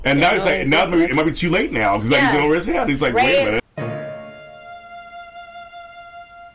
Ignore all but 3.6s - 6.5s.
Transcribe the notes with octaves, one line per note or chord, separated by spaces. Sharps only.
A#2 D3 A3 C#5 D#5 F5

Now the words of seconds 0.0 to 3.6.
And now he's Yeah, like, now maybe- it might be too late now because like he's in over his head. He's like, Ray wait a is minute.